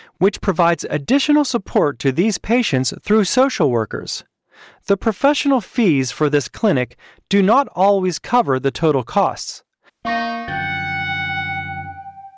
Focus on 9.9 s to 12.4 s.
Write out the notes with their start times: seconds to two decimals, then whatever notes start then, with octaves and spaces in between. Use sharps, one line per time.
10.05 A#3 D#4 F5 C#6 A#6
10.48 F#2 D3 F3 F#5 G5 G6 A6